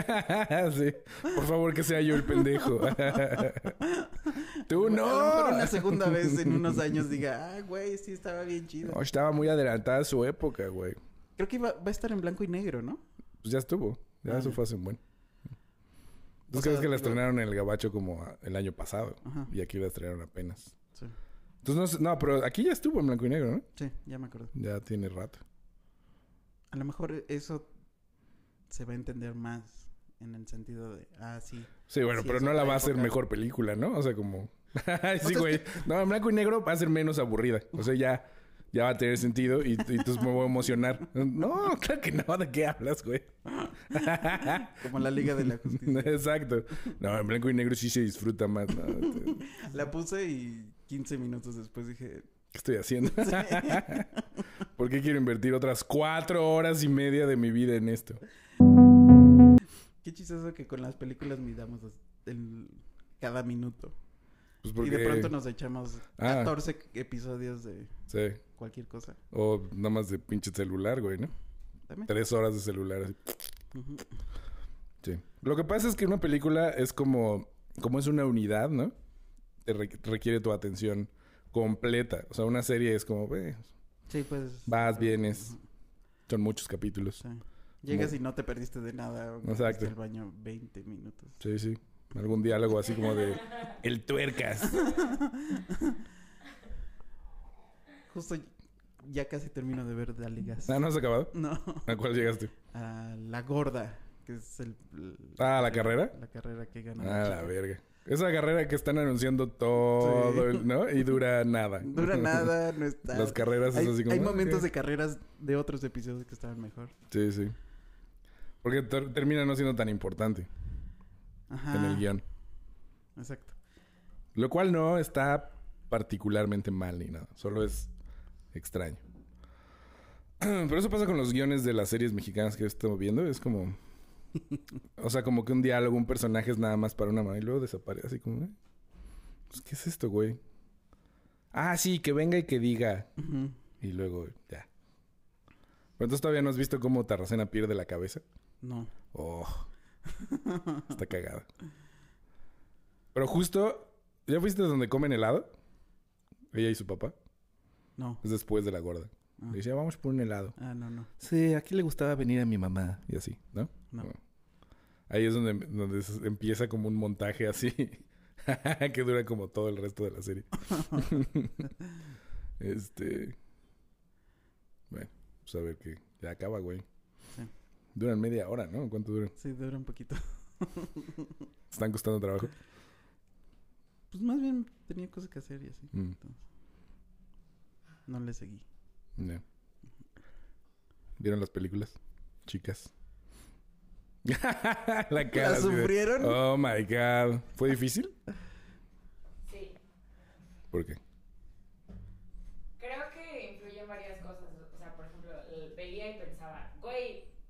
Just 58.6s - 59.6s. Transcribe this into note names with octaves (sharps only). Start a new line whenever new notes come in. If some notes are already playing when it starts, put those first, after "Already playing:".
Already playing: G2 E3 G3 B3
B3
F2 C#3 F3 B3
B3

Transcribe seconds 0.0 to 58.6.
Por favor, que sea yo el pendejo. Tú A lo no. mejor una segunda vez en unos años diga... Ah, güey, sí estaba bien chido. No, estaba muy adelantada a su época, güey. Creo que iba- va a estar en blanco y negro, ¿no? Pues ya estuvo. Ya Ah, eso fue hace un buen. ¿Tú crees que la estrenaron en el Gabacho como el año pasado? Ajá. Y aquí la estrenaron apenas. Sí. Entonces, no, no, pero aquí ya estuvo en blanco y negro, ¿no? Sí, ya me acuerdo. Ya tiene rato. A lo mejor eso se va a entender más en el sentido de, ah, sí. Sí, bueno, Sí, pero no la va a hacer mejor película, ¿no? O sea, como... Sí, güey. No, en blanco y negro va a ser menos aburrida. O sea, ya, ya va a tener sentido y, y entonces me voy a emocionar. No, claro que no. ¿De qué hablas, güey? Como la Liga de la Justicia. Exacto. No, en blanco y negro sí se disfruta más. ¿no? ¿Qué la puse y 15 minutos después dije, estoy haciendo? ¿Por qué quiero invertir otras cuatro horas y media de mi vida en esto?